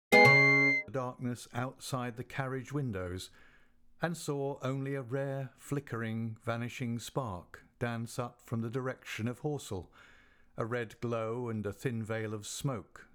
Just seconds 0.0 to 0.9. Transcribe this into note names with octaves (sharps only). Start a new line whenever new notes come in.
G#3 B3 G#4 C7
C#3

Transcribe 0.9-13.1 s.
darkness outside the carriage windows and saw only a rare, flickering, vanishing spark dance up from the direction of Horsell, a red glow and a thin veil of smoke